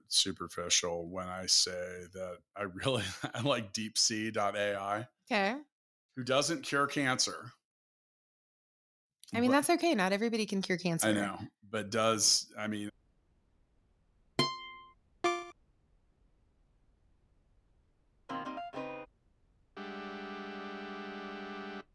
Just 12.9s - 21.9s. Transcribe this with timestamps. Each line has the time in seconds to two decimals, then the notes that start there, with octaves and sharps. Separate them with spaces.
14.39 C6
15.24 F4 D6
18.29 B2 D#3 F3 A#3 C4
18.45 G3 A#3 C4 D#4
18.57 F5
18.73 C#3 A3 C4 D#4 B4
19.77 G3 G#3 D4 G4 E5 F#5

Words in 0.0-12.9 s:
superficial when I say that I really I like deepsee.ai, okay who doesn't cure cancer. i mean But- that's okay not everybody can cure cancer I know, but does I mean